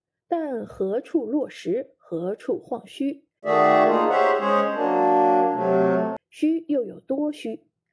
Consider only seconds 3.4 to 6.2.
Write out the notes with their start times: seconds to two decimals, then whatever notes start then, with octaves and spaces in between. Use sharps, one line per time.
3.45 D#3 A3 F#4 G#4 D5 E5
3.87 A#3 D#4 F4 G#4
4.10 G4 G#4 C5 C#5 E5 F#5
4.39 G#3 C#4 G#4 C5 C#5
4.74 F#3 A#3 D4
5.54 C3 F#3 A3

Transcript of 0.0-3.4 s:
但何处落实，何处晃虚？